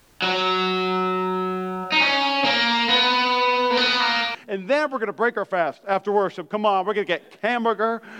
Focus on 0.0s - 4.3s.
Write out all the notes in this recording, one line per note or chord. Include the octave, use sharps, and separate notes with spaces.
F#3
D#4
C#4
A#3
B3
A#3
B3
A#3